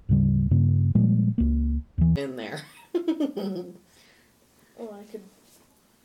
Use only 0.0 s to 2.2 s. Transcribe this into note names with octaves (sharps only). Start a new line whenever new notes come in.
D2 G#2 C#3 G3
G2 C#3 A#3
A#2 F3 G3 G#3
C#2 A#3
D#2 E3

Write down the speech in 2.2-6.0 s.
in there. Oh, I could